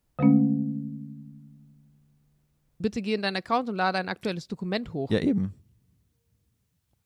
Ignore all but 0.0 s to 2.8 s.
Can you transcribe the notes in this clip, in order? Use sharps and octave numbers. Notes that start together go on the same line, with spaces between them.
D3 G#3 A3 C#4